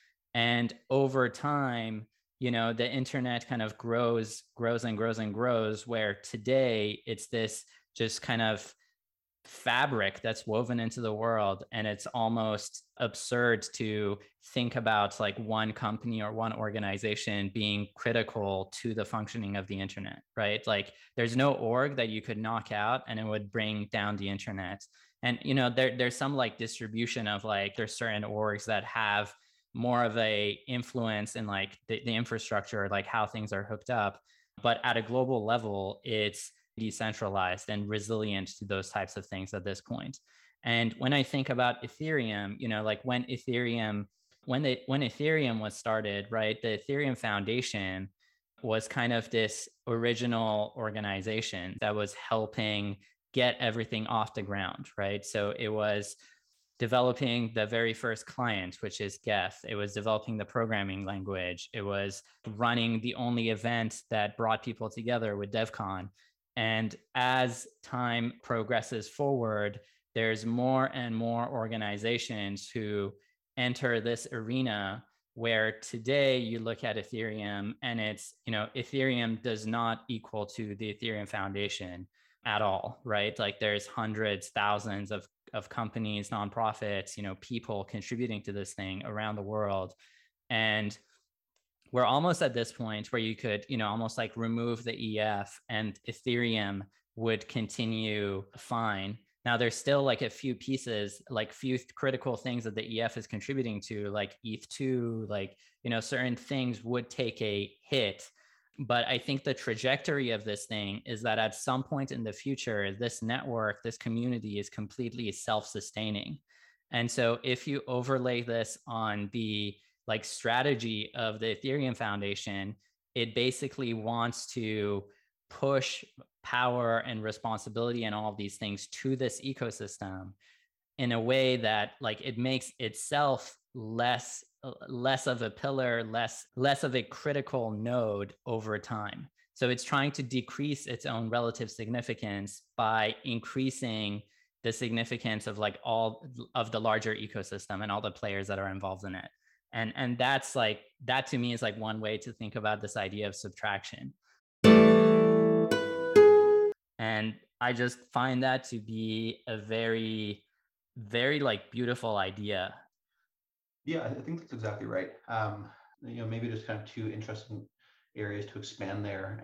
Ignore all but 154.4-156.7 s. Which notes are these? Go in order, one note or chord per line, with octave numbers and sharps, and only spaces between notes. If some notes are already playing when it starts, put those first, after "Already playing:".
E3 G3 A3 D5
B4
G#4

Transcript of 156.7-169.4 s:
and I just find that to be a very, very like beautiful idea. Yeah, I think that's exactly right. Um, you know, maybe there's kind of two interesting areas to expand there.